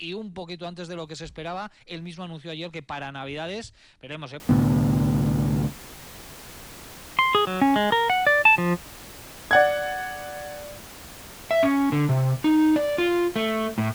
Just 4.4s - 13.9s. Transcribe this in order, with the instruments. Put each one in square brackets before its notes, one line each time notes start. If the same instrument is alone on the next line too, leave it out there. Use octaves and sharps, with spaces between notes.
[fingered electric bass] C2 A2 D3 B3
[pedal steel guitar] C6
G#4
F#3
C#4
G#3
A#4
F#5
D5
A5
F3
[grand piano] D5 F#5 G#6
[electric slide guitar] E5
C#4
D3
C3
D#4
D5
F4
A3
A2